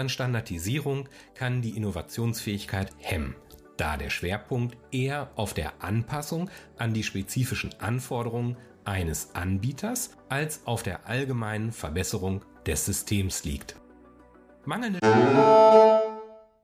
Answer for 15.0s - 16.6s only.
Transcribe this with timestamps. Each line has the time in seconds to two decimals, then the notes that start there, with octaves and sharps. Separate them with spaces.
15.02 A2
15.13 B2
15.25 C#3
15.36 A3
15.71 A3